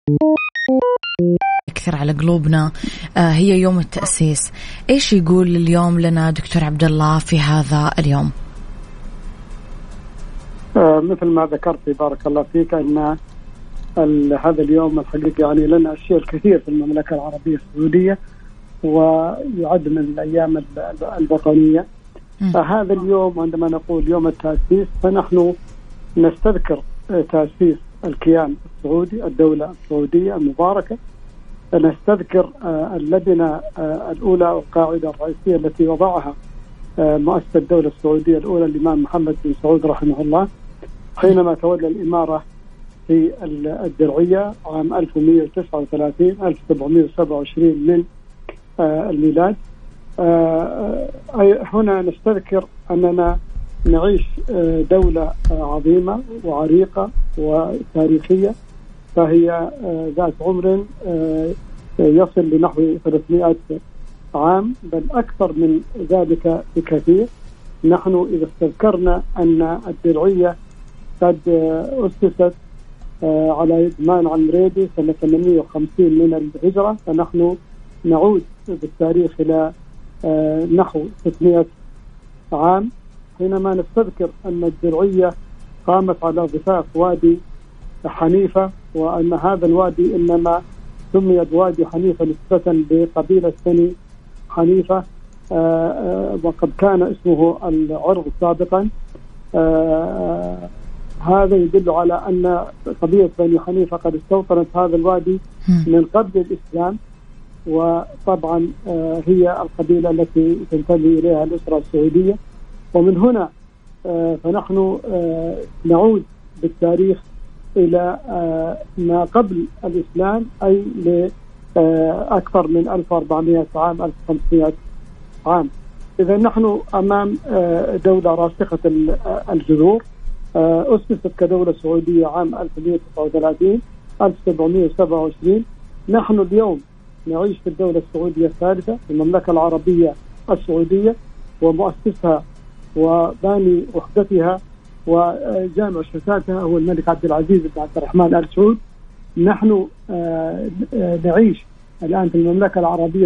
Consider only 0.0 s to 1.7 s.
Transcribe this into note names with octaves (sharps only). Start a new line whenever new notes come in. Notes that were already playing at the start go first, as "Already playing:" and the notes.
D3
D#4
D#6
A#6
C4
B4
F6
F3
G5